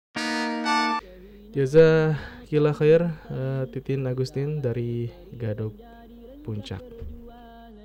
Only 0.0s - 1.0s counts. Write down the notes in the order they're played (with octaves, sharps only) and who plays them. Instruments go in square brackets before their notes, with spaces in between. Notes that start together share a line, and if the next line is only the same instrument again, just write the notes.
[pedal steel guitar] A#3 D#4 A#4 [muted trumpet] B3
[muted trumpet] F#5 [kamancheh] A5 D6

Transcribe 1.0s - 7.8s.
Jazakillah khair uh, Titin Agustin dari Gadog Puncak.